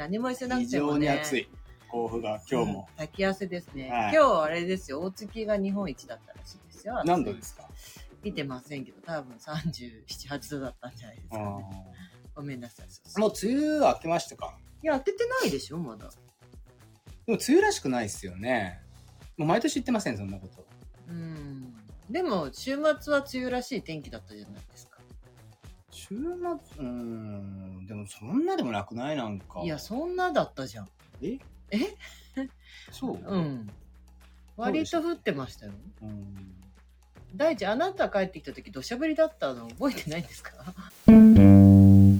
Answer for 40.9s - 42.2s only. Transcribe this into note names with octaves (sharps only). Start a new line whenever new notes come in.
A3
G2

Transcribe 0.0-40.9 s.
何もしてなく非てもね。常に暑い。甲府が今日も。うん炊き汗ですね。はい今日あれですよ、大月が日本一だったらしいですよ。何度ですか？見てませんけど、多分37、8度だったんじゃないですか、あね。ごめんなさい。そうそうーもう梅雨明けましたか？いや、開けてないでしょ、まだ。でも梅雨らしくないっすよね。もう毎年言ってません、そんなこと。うん。でも、週末は梅雨らしい天気だったじゃないですか。週末、うーん。でもそんなでもなくないなんか。いや、そんなだったじゃん。え？え？そう？うん。割と降ってましたよ。うん。大地、あなた帰ってきた時土砂降りだったの覚えてないんですか？